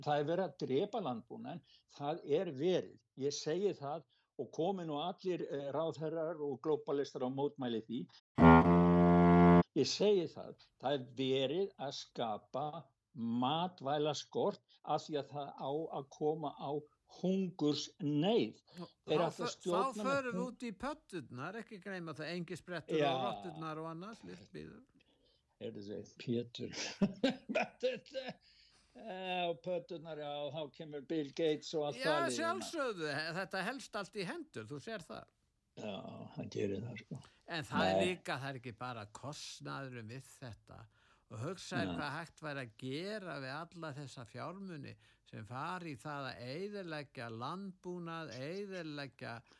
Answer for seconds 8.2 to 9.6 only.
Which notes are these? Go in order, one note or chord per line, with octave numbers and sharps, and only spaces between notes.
E2
F2